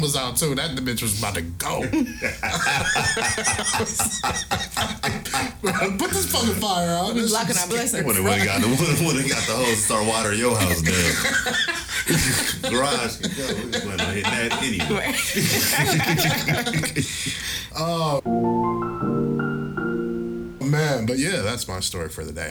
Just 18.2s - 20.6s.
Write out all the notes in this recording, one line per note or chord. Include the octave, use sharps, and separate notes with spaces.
A#2 F3 A#3 F5
A5
C6
E6
D3 G3 A#3 E4 E6
F6
F3 A#3 E4 F6